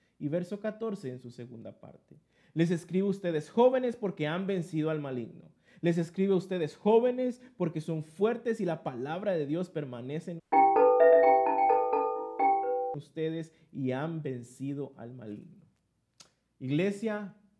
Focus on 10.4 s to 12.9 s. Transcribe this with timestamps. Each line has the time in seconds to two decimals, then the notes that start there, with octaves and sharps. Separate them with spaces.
10.52 E4 G4 G5
10.76 A4 B4 A5
11.00 B4 E5
11.12 E5
11.23 E4 G4 G5
11.46 E4 A5
11.58 G5
11.69 A4 B4 A5
11.93 A4 B4 A5
12.16 E4
12.39 E4 G4 G5
12.63 B4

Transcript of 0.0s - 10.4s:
y verso 14 en su segunda parte. Les escribo a ustedes jóvenes porque han vencido al maligno. Les escribo a ustedes jóvenes porque son fuertes y la palabra de Dios permanece en